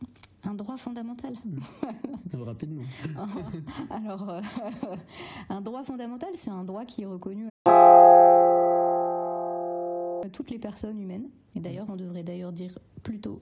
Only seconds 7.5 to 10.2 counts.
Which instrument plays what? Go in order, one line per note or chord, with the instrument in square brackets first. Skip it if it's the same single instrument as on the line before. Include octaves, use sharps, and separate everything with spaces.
[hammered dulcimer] F3 G4 G#4 E5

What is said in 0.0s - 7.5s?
Un droit fondamental. Rapidement. Alors, euh, un droit fondamental, c'est un droit qui est reconnu